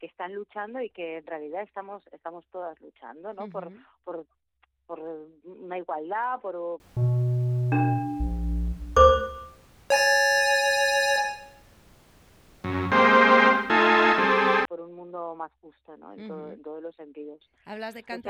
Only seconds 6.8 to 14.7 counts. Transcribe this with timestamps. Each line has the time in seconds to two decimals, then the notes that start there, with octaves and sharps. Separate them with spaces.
6.97 B2
7.72 D4
8.20 A#1
8.96 D2 C5 D6
9.90 C#5 G#5 A6
12.64 F#2
12.92 G#3 A#3 C4 G4 C5
13.70 A3 D#4 F4 A4 G#5
14.18 G3 C4 G#4 A4